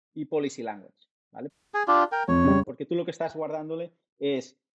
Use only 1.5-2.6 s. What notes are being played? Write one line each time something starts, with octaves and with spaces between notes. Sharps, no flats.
G#4 G#5
D4 F4 G4
A#4 G5
F2 C#5
C#3 G3